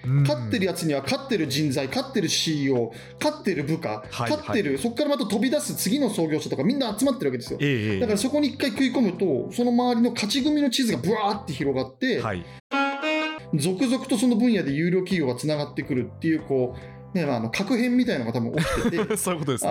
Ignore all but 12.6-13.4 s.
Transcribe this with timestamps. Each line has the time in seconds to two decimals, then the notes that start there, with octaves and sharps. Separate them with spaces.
12.71 C#4
13.02 D#4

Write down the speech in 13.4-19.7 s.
続々とその分野で有料企業がつながってくるっていう、こう、ね、まあ、あの、核変みたいなのが多分起きてて、 そういうことですね。